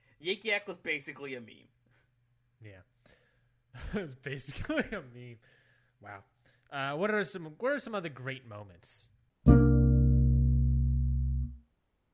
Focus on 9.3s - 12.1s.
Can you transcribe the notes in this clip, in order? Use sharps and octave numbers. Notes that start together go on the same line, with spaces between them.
C2 A#3 D4